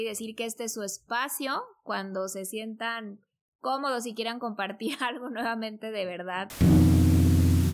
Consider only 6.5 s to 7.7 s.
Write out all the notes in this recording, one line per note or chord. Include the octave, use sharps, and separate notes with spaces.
F2 B2 D#3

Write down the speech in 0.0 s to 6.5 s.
y decir que este es su espacio cuando se sientan cómodos y quieran compartir algo nuevamente de verdad.